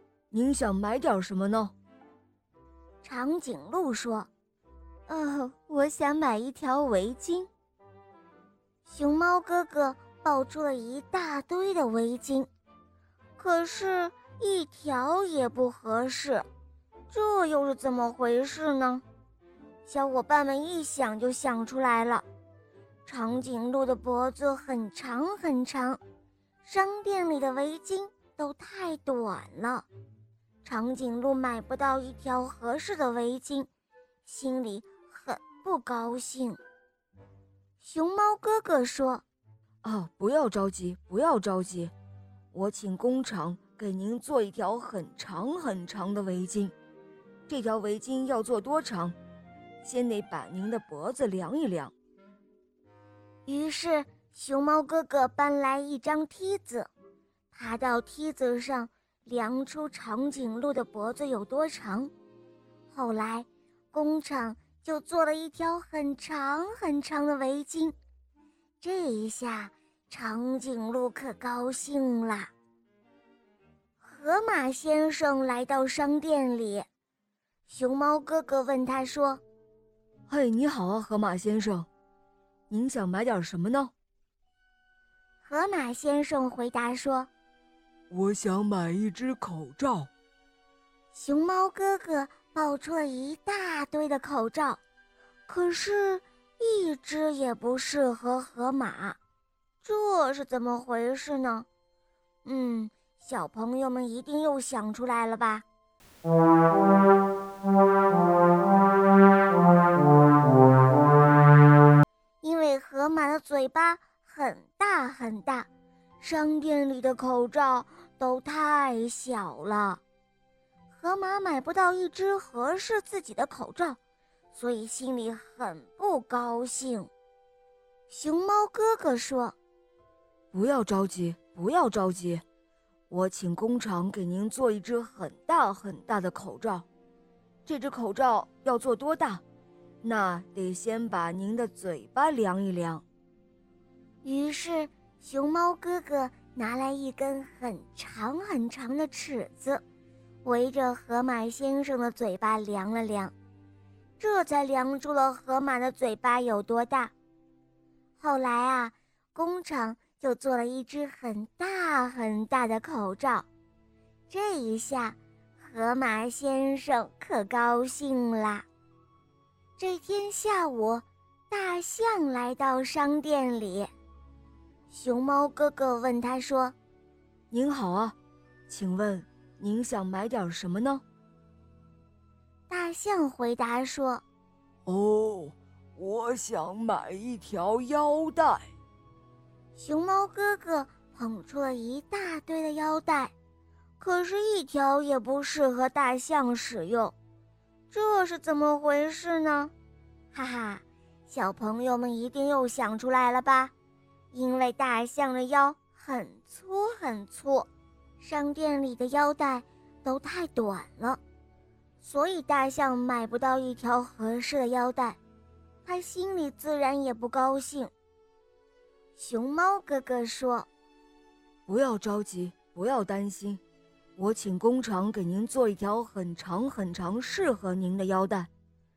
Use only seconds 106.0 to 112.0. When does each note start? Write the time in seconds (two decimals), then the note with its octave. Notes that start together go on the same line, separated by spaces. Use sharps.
106.24 E3
106.69 G3
107.63 G3
108.10 F3
108.57 G3
109.02 G3
109.49 F3
109.95 D3
110.41 C3
110.88 D3